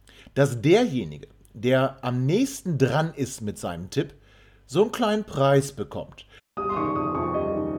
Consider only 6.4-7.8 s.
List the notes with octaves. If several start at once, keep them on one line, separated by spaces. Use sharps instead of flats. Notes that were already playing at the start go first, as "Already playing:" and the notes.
G3 D#6
C6
D#3 C#6
F2 D#6
F2 C#6
G3 D#5
D#3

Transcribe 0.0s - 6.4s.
dass derjenige, der am nächsten dran ist mit seinem Tipp, so einen kleinen Preis bekommt.